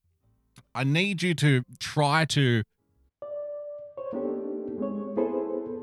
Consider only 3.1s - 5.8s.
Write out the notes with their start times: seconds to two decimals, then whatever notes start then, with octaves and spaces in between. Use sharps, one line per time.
3.22 D5
3.98 C5 C#5
4.13 A#3 B3 D4 D#4 G4 A4
4.78 G#3 C4 C#5
5.16 B3 E4 G#4 A4 B4 C5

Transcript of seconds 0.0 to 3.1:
I need you to try to